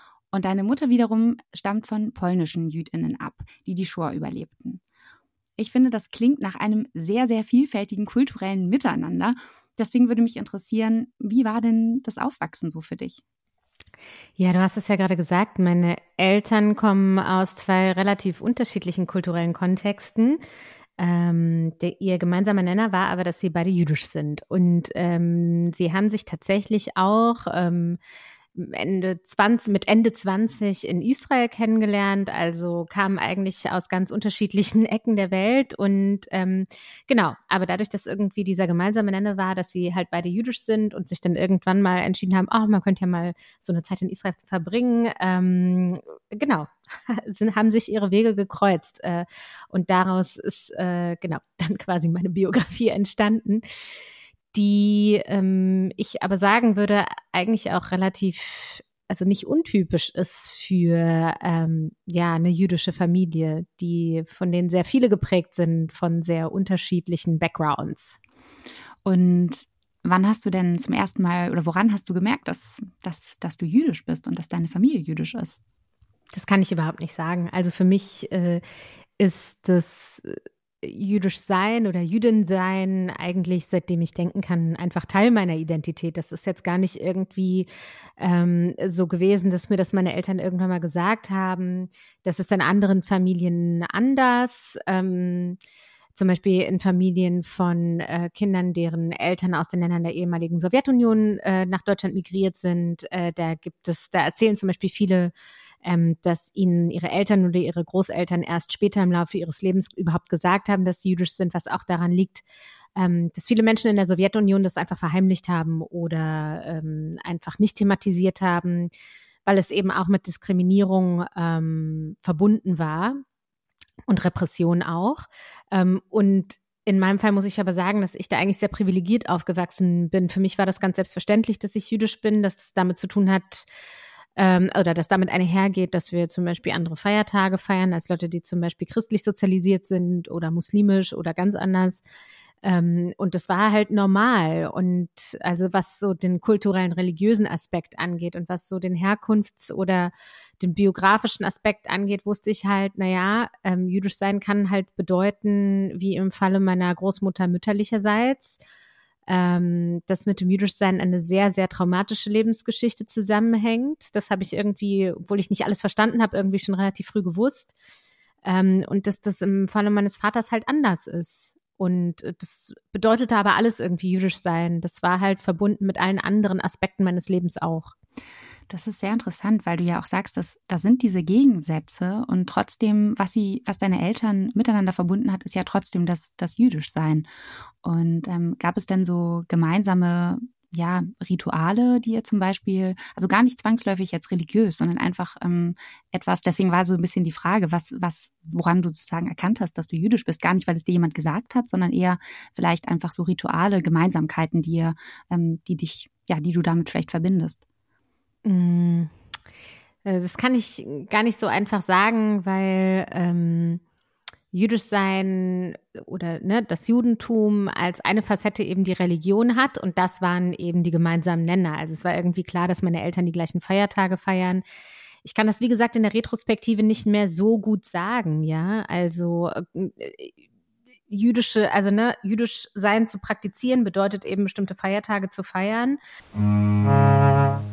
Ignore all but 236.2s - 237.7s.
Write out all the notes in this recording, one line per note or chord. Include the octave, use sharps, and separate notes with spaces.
G#2
C#3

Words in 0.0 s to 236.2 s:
Und deine Mutter wiederum stammt von polnischen Jüdinnen ab, die die Shoah überlebten. Ich finde, das klingt nach einem sehr, sehr vielfältigen kulturellen Miteinander. Deswegen würde mich interessieren, wie war denn das Aufwachsen so für dich? Ja, du hast es ja gerade gesagt, meine Eltern kommen aus zwei relativ unterschiedlichen kulturellen Kontexten. Ähm, der, ihr gemeinsamer Nenner war aber, dass sie beide jüdisch sind. Und ähm, sie haben sich tatsächlich auch ähm, Ende 20, mit Ende 20 in Israel kennengelernt, also kamen eigentlich aus ganz unterschiedlichen Ecken der Welt und ähm, genau, aber dadurch, dass irgendwie dieser gemeinsame Nenner war, dass sie halt beide jüdisch sind und sich dann irgendwann mal entschieden haben, oh, man könnte ja mal so eine Zeit in Israel verbringen, ähm, genau, sind, haben sich ihre Wege gekreuzt äh, und daraus ist äh, genau dann quasi meine Biografie entstanden die ähm, ich aber sagen würde, eigentlich auch relativ, also nicht untypisch ist für ähm, ja eine jüdische Familie, die von denen sehr viele geprägt sind von sehr unterschiedlichen Backgrounds. Und wann hast du denn zum ersten Mal oder woran hast du gemerkt, dass, dass, dass du jüdisch bist und dass deine Familie jüdisch ist? Das kann ich überhaupt nicht sagen. Also für mich äh, ist das jüdisch sein oder Jüdin sein eigentlich seitdem ich denken kann einfach Teil meiner Identität. Das ist jetzt gar nicht irgendwie ähm, so gewesen, dass mir das meine Eltern irgendwann mal gesagt haben. Das ist in anderen Familien anders. Ähm, zum Beispiel in Familien von äh, Kindern, deren Eltern aus den Ländern der ehemaligen Sowjetunion äh, nach Deutschland migriert sind. Äh, da gibt es, da erzählen zum Beispiel viele ähm, dass ihnen ihre Eltern oder ihre Großeltern erst später im Laufe ihres Lebens überhaupt gesagt haben, dass sie jüdisch sind, was auch daran liegt, ähm, dass viele Menschen in der Sowjetunion das einfach verheimlicht haben oder ähm, einfach nicht thematisiert haben, weil es eben auch mit Diskriminierung ähm, verbunden war und Repression auch. Ähm, und in meinem Fall muss ich aber sagen, dass ich da eigentlich sehr privilegiert aufgewachsen bin. Für mich war das ganz selbstverständlich, dass ich jüdisch bin, dass es damit zu tun hat, ähm, oder dass damit einhergeht, dass wir zum Beispiel andere Feiertage feiern als Leute, die zum Beispiel christlich sozialisiert sind oder muslimisch oder ganz anders. Ähm, und das war halt normal. Und also was so den kulturellen, religiösen Aspekt angeht und was so den Herkunfts- oder den biografischen Aspekt angeht, wusste ich halt, na ja, ähm, jüdisch sein kann halt bedeuten, wie im Falle meiner Großmutter mütterlicherseits, ähm, dass mit dem Jüdischsein eine sehr, sehr traumatische Lebensgeschichte zusammenhängt. Das habe ich irgendwie, obwohl ich nicht alles verstanden habe, irgendwie schon relativ früh gewusst. Ähm, und dass das im Falle meines Vaters halt anders ist. Und das bedeutete aber alles irgendwie jüdisch sein. Das war halt verbunden mit allen anderen Aspekten meines Lebens auch. Das ist sehr interessant, weil du ja auch sagst, dass da sind diese Gegensätze und trotzdem, was sie, was deine Eltern miteinander verbunden hat, ist ja trotzdem das, das Jüdischsein. Und ähm, gab es denn so gemeinsame ja, Rituale, die ihr zum Beispiel, also gar nicht zwangsläufig jetzt religiös, sondern einfach ähm, etwas, deswegen war so ein bisschen die Frage, was, was, woran du sozusagen erkannt hast, dass du jüdisch bist, gar nicht, weil es dir jemand gesagt hat, sondern eher vielleicht einfach so Rituale, Gemeinsamkeiten, die ihr, ähm, die dich, ja, die du damit vielleicht verbindest. Mm, äh, das kann ich gar nicht so einfach sagen, weil ähm, jüdisch sein oder ne, das Judentum als eine Facette eben die Religion hat und das waren eben die gemeinsamen Nenner. Also es war irgendwie klar, dass meine Eltern die gleichen Feiertage feiern. Ich kann das, wie gesagt, in der Retrospektive nicht mehr so gut sagen, ja. Also äh, jüdische, also ne, jüdisch sein zu praktizieren bedeutet eben bestimmte Feiertage zu feiern.